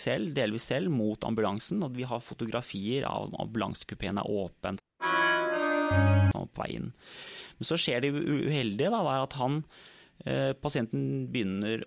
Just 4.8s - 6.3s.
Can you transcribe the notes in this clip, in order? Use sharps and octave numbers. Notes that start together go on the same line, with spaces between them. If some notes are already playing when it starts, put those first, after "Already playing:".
E3 F#3 C#4 F4 D#5 B5
D4 D#4
G2 C#4